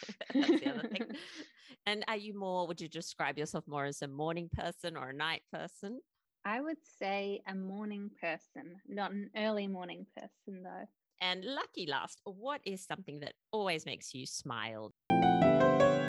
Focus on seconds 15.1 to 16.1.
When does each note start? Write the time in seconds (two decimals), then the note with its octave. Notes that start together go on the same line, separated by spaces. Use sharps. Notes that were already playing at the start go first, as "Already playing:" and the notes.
Already playing: A#2 F3 A3 C4 E4 G5
15.22 F#5
15.41 D3 G3 B3 E5
15.60 C5
15.80 C#5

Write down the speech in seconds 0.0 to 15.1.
that's the other thing. And are you more? Would you describe yourself more as a morning person or a night person? I would say a morning person, not an early morning person though. And lucky last, what is something that always makes you smile?